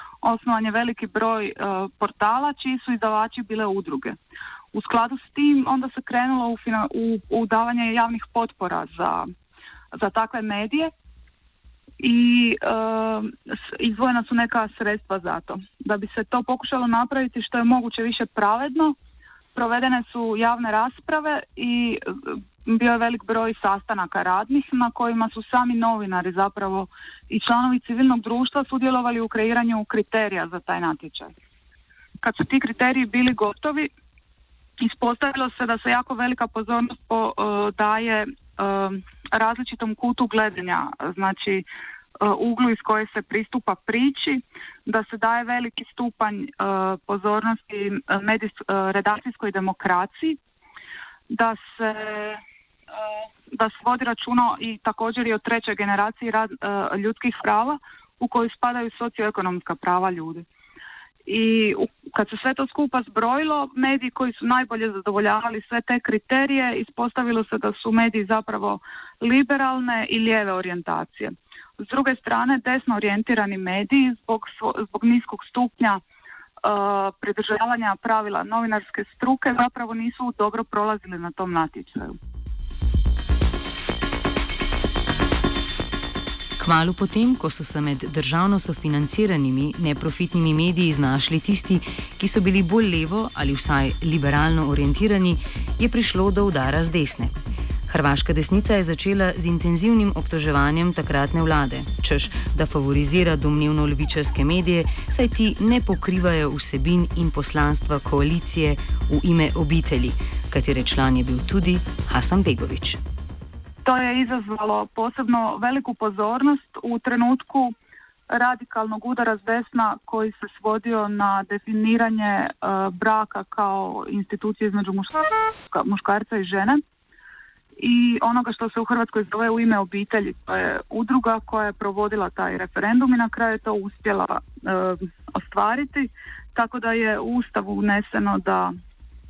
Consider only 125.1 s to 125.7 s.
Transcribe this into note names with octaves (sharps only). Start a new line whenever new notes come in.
D#4
D#5
A4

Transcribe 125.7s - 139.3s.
muškarca i žene i onoga što se u Hrvatskoj zove u ime obitelji. To je udruga koja je provodila taj referendum i na kraju je to uspjela e, ostvariti, tako da je u Ustavu uneseno da,